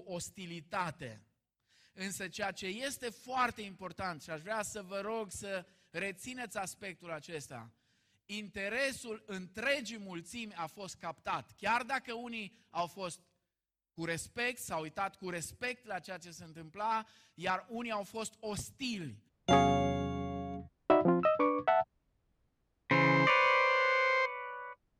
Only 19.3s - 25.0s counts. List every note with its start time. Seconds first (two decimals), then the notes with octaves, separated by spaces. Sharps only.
19.49 E2 C3 F#3 B3 C#4 G#4 C#5 F5
20.90 D#4 F#4 D5 E5 B5
21.05 F3 C4 F4
21.23 D#5 E6
21.39 D4 B4 C#6 D6
21.68 E5 F#5 A5
22.91 C#3 E3 C5
23.27 B4 C#5 D5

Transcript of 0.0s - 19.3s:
ostilitate. Însă ceea ce este foarte important și aș vrea să vă rog să rețineți aspectul acesta, interesul întregii mulțimi a fost captat. Chiar dacă unii au fost cu respect, s-au uitat cu respect la ceea ce se întâmpla, iar unii au fost ostili